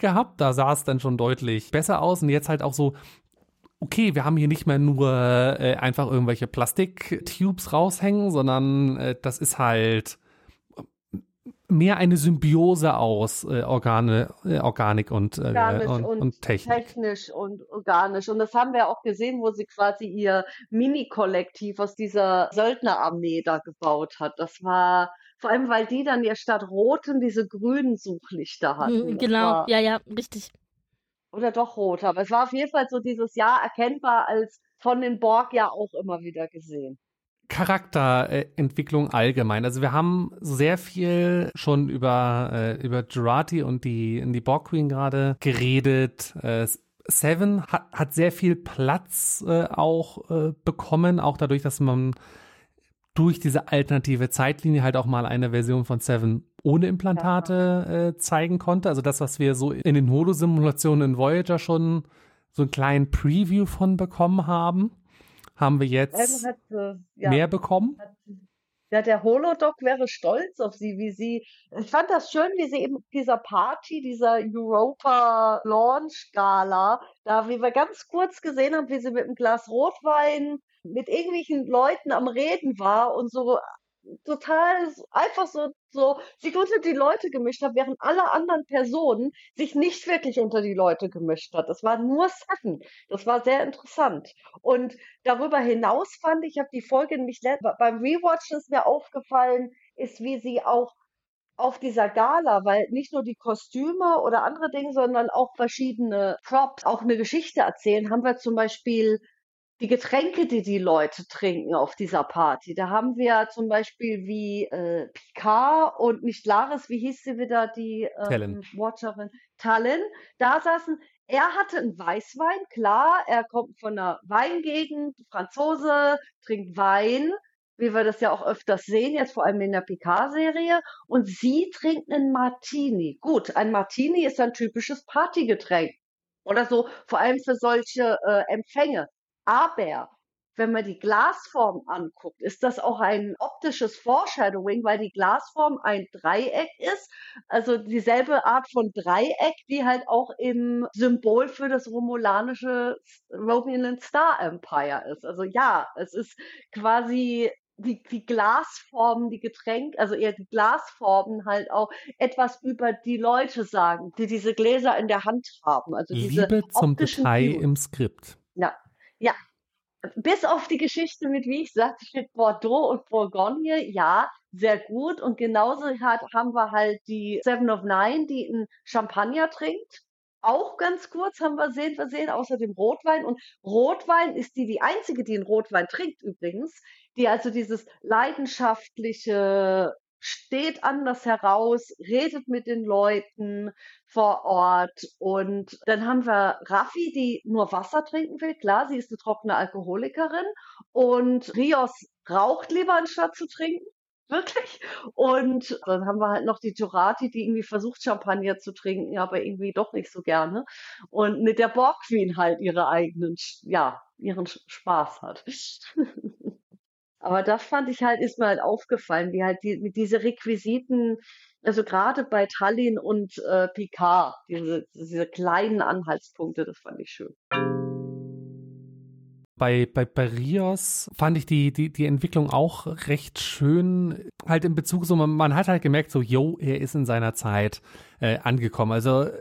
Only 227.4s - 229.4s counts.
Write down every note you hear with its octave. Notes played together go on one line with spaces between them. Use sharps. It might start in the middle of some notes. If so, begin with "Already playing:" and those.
C3 F3 B3 D4 G4 G#4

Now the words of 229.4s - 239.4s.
Bei, bei, bei Rios fand ich die, die, die Entwicklung auch recht schön. Halt in Bezug so, man, man hat halt gemerkt, so, yo, er ist in seiner Zeit äh, angekommen. Also